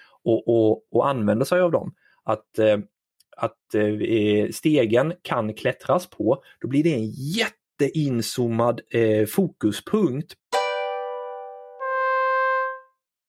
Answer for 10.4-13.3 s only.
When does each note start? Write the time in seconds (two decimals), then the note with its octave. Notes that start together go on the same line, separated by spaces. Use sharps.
10.53 B4 D5 G5
11.82 C5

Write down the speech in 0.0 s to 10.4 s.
och, och, och använder sig av dem. Att eh, att eh, eh stegen kan klättras på, då blir det en jätte jätteinzoomad eh, fokuspunkt